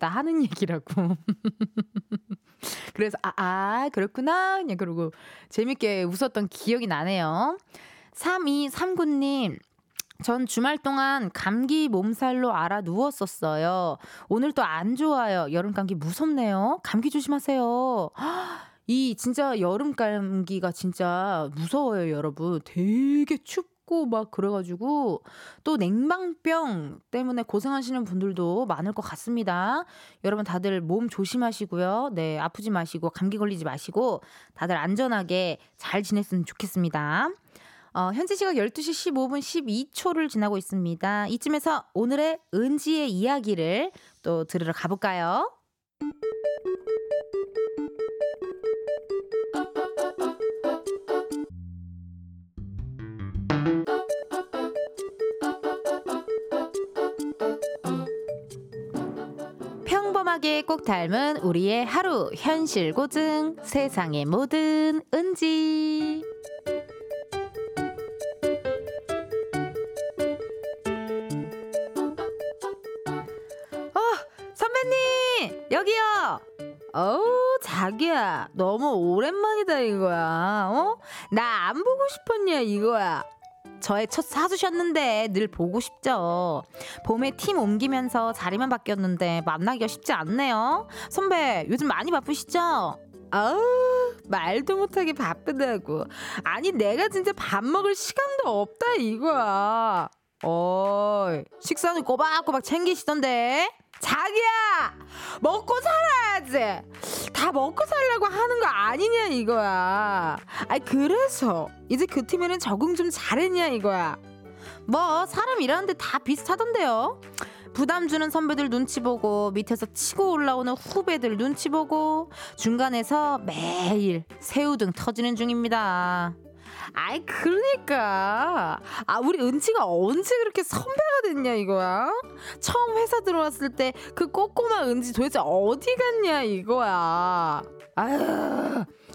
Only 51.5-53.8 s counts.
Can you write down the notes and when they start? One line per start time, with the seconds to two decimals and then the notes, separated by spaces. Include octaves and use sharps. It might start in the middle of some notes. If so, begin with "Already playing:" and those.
Already playing: F2
52.58 G2
52.79 C3
52.99 A2
53.19 G2
53.35 G2
53.50 D3
53.66 E3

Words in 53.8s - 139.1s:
평범하게 꼭 닮은 우리의 하루 현실 고증 세상의 모든 은지 여기요 어우 자기야 너무 오랜만이다 이거야 어? 나안 보고 싶었냐 이거야 저의 첫 사수셨는데 늘 보고 싶죠. 봄에 팀 옮기면서 자리만 바뀌었는데 만나기가 쉽지 않네요. 선배, 요즘 많이 바쁘시죠? 아우, 말도 못하게 바쁘다고. 아니, 내가 진짜 밥 먹을 시간도 없다, 이거야. 어이, 식사는 꼬박꼬박 챙기시던데? 자기야! 먹고 살아야지! 다 먹고 살려고 하는 거 아니냐, 이거야. 아이, 그래서, 이제 그 팀에는 적응 좀 잘했냐, 이거야. 뭐 사람 일하는데 다 비슷하던데요. 부담 주는 선배들 눈치 보고 밑에서 치고 올라오는 후배들 눈치 보고 중간에서 매일 새우등 터지는 중입니다. 아이 그러니까. 아 우리 은지가 언제 그렇게 선배가 됐냐 이거야? 처음 회사 들어왔을 때그 꼬꼬마 은지 도대체 어디 갔냐 이거야? 아유